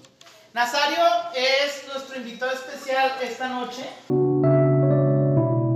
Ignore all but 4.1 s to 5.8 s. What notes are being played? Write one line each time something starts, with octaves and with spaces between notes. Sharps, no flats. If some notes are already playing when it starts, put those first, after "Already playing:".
Already playing: C#3 B3 D4 F#4
C#3 E5
C#5
G#3 D5
B2 E4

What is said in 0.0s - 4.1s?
Nazario es nuestro invitado especial esta noche.